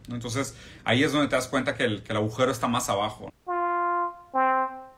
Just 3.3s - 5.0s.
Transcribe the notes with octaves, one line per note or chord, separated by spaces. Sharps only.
F4
C4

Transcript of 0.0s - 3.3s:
Entonces, ahí es donde te das cuenta que el, que el agujero está más abajo,